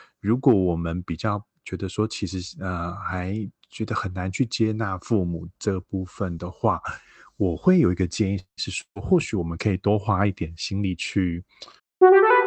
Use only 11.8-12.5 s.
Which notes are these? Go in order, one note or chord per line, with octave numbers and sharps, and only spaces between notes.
F#4
G4
A4
B4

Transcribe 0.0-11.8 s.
如果我们比较觉得说，其实呃还觉得很难去接纳父母这部分的话，我会有一个建议是说，或许我们可以多花一点心力去